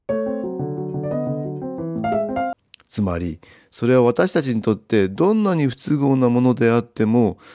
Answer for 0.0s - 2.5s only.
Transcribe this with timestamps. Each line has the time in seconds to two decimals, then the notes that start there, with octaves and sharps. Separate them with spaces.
0.09 A3 C#5
0.26 C4
0.43 F#3
0.59 D3
0.77 F#3
0.94 D3
1.03 D5
1.11 B3 D#5
1.27 D3
1.45 F#3
1.62 C4
1.78 E3
1.95 A2
2.04 F5
2.12 G#3 E5
2.29 C4
2.36 F5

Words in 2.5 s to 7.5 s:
つまりそれは私たちにとってどんなに不都合なものであっても